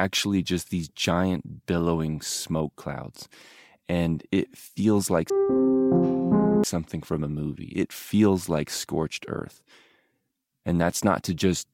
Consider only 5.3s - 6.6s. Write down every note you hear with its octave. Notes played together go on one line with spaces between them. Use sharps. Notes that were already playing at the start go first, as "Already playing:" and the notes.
Already playing: G4
C4
F3
G#3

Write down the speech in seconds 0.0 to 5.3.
actually just these giant billowing smoke clouds. And it feels like